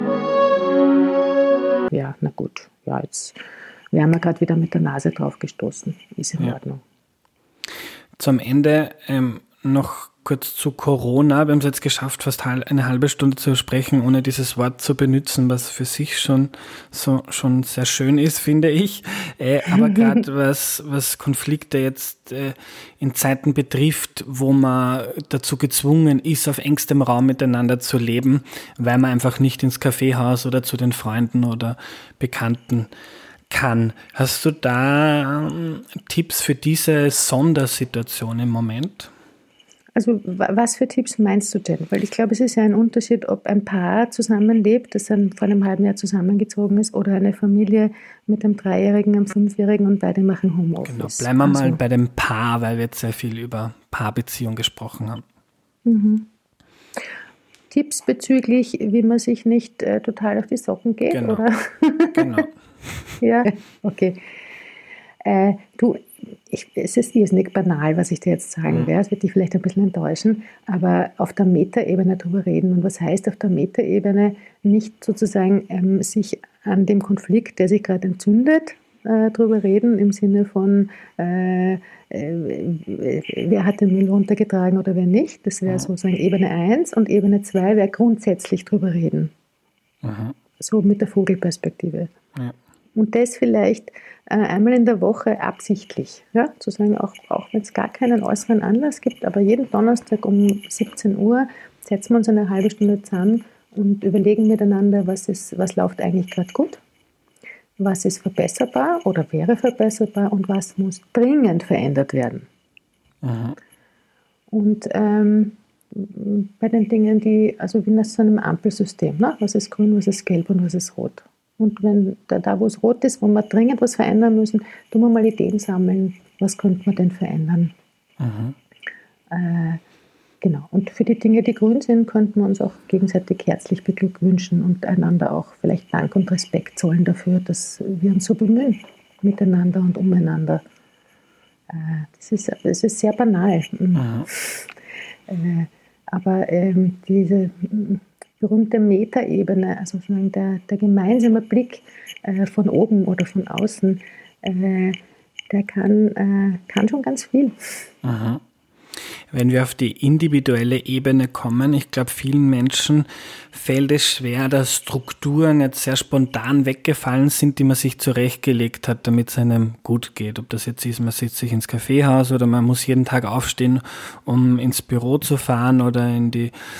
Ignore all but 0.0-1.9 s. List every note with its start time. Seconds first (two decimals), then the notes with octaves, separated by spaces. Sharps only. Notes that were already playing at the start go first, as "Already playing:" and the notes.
Already playing: D#3 G#3 B3
0.08 C#5
0.55 F#3 C#4
1.04 C#5
1.50 F#3 B3